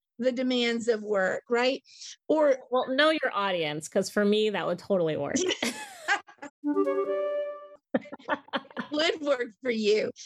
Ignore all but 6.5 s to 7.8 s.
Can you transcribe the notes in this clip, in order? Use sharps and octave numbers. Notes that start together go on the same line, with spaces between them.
D4
G4
C#5
G4
D5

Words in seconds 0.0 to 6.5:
the demands of work, right? Or, well, know your audience, because for me, that would totally work.